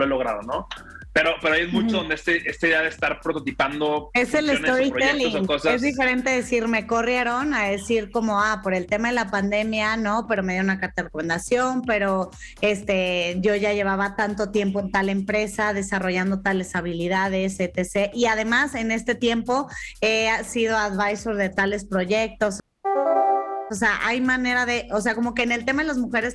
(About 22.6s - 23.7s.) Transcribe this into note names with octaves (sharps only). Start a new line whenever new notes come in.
G4
C#4
E4
G4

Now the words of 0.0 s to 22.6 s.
he logrado, ¿no? Pero, pero hay mucho donde este, esta idea de estar prototipando. Es el storytelling. Es diferente decir me corrieron a decir como, ah, por el tema de la pandemia, no, pero me dio una carta de recomendación, pero este, yo ya llevaba tanto tiempo en tal empresa desarrollando tales habilidades, etc. Y además en este tiempo he sido advisor de tales proyectos.